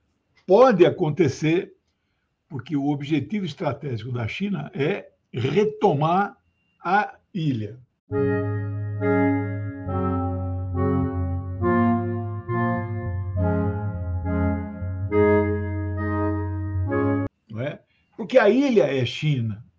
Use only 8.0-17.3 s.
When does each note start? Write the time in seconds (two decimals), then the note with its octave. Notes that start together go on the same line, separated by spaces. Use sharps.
8.11 G#2 F#3 C#4 G#4 D#5
8.18 A#2
8.26 G#2
8.98 F#3 C#4 G#4 D#5
9.86 F#2 C#3 F#3 C4 F#4
10.73 F#2 C#3 F#3 C4 F#4
11.02 F2
11.31 F#2
11.61 G#2 F3 A#3 F4
12.48 A#2 F3 A#3 F4
12.77 G#2
13.03 G#2
13.06 F#2
13.35 F#2 F3 G#3 C#4 G#4
13.64 G#2
13.94 F2
14.23 F2 F3 G#3 C#4 G#4
14.81 F#2
15.02 G#2
15.10 F#2 G#3 D#4 G#4 D#5
15.97 G#3 D#4 G#4 D#5
16.74 F#2
16.86 G#2 G#3 C#4 F4 G#4 C#5